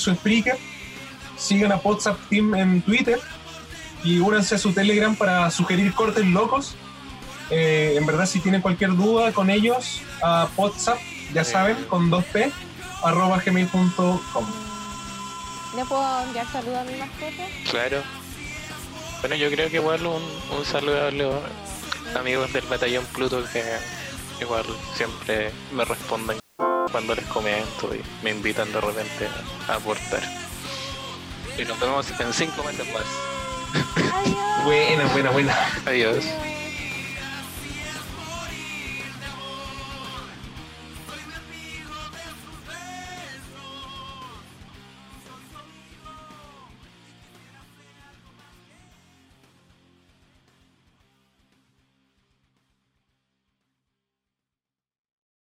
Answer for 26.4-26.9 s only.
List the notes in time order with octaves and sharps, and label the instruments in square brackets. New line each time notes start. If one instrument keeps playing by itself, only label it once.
[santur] A3 C4 F4 A4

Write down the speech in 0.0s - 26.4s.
su Spreaker. Sigan a WhatsApp Team en Twitter y únanse a su Telegram para sugerir cortes locos. Eh, en verdad, si tienen cualquier duda con ellos, a WhatsApp, ya saben, con 2p, arroba gmail.com. ¿Le puedo enviar saludos a mi mascota? Claro. Bueno, yo creo que igual un, un saludo a los amigos del batallón Pluto que igual siempre me responden